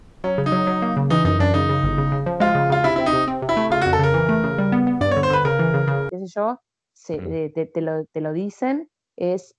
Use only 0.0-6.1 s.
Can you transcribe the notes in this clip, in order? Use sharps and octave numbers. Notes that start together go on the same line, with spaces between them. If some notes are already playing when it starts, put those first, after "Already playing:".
F#3 C#4
C#3
D#4
F#3
F#3
A#3
C#3
E3 D#4
F#2 D#4
F#2 D4
C#3 D#4
C#3
G1
C#3
C#3
F3
G#3 F4
C#3
C#3 F4
C3 E4
C4 E4
D#4
C3
C4
C3
E4
A3
C#3 F4
F#4
F2
A4
C#3 A#4
E3
A3
C#3
G3
B3
B3
G2 D5
C#5
D3
C5
D3 B4
C#3 A#4
E3
C#3
C#3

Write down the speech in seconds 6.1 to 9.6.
qué sé yo, eh, te, lo, te, lo, dicen, es